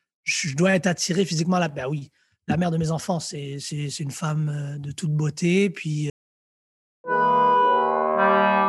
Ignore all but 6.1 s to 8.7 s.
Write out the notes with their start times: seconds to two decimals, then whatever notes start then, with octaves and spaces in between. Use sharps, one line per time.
7.07 E3 G#3 A#3 B4
7.60 D#2
8.18 G3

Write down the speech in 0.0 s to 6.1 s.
je dois être attiré physiquement là. Ben oui, la mère de mes enfants, c'est c'est- c'est une femme euh, de toute beauté, puis